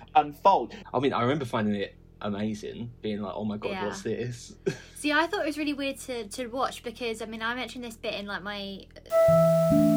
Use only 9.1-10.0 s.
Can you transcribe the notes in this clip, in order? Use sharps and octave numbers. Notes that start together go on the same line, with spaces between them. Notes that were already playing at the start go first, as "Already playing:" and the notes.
Already playing: E5
E3
A3 D4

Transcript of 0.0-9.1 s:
unfold. I mean, I remember finding it amazing, being like, "Oh my god, Yeah. what's this?" See, I thought it was really weird to, to watch because I mean I mentioned this bit in like my